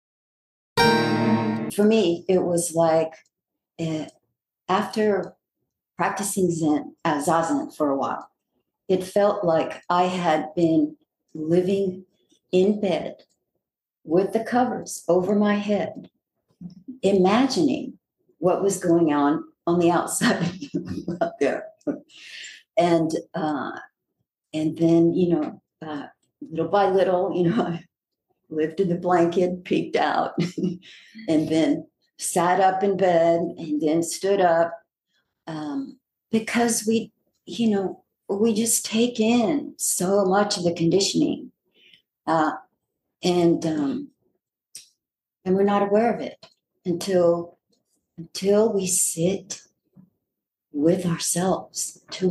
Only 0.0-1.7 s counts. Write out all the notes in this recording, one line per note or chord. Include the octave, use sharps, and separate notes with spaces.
A#2 D#3 A3 A#4 G5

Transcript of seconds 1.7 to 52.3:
for me it was like uh, after practicing zen uh, zazen for a while it felt like i had been living in bed with the covers over my head imagining what was going on on the outside out there. And uh, and then, you know, uh, little by little, you know, lifted the blanket, peeked out, and then sat up in bed and then stood up um, because we, you know, we just take in so much of the conditioning, uh, and um, and we're not aware of it until until we sit with ourselves, until